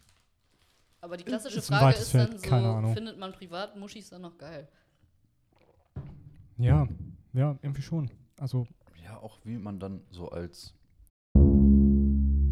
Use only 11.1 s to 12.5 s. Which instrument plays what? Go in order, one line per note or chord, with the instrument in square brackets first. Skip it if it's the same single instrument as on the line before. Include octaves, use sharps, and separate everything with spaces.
[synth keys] C#2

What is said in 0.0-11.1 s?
Aber die klassische Ist Frage ist dann so, findet man privat Muschis dann noch geil? ja, ja, irgendwie schon. Also, Ja, auch wie man dann so als